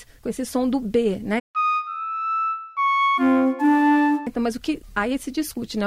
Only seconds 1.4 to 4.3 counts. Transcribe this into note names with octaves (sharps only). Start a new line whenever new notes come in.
D#6
E6
C#6
C4 F4
D4 A5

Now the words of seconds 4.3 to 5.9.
Então, mas o que aí se discute, né?